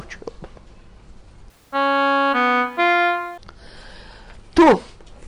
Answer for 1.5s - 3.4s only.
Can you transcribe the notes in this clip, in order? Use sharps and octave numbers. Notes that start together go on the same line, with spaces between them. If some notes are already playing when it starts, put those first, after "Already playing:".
C#4
B3
F4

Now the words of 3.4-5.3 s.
То,